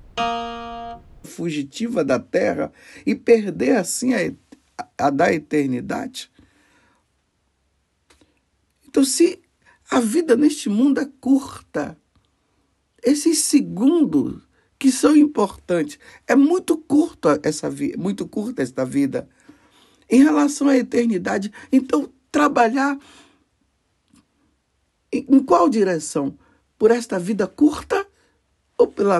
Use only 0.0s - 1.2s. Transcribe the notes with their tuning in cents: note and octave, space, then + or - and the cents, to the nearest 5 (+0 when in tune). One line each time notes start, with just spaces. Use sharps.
A#3 +0 A#5 +0 D#6 +0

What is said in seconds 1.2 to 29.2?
fugitiva da terra e perder assim a, a da eternidade? Então, se a vida neste mundo é curta, esses segundos que são importantes, é muito curto essa vida, muito curta esta vida em relação à eternidade. Então, trabalhar em qual direção? por esta vida curta ou pela